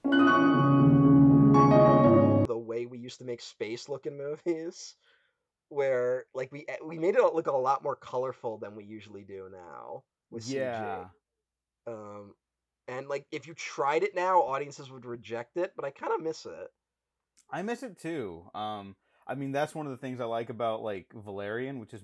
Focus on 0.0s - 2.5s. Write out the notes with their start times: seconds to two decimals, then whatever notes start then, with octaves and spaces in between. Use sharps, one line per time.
0.04 C#4
0.12 F#6
0.19 D#6
0.27 C#4 C#6 F#6
0.54 C#3
0.79 D#2
1.05 C#3
1.29 G#3
1.54 C#4 G#5 C#6
1.70 D#5 G#5
1.79 C#4
1.87 C#5
2.04 G#2 C#5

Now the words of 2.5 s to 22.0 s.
the way we used to make space looking movies, where like we we made it look a lot more colorful than we usually do now with CG. Yeah. Um, and like if you tried it now, audiences would reject it, but I kind of miss it. I miss it too. Um, I mean, that's one of the things I like about like Valerian, which is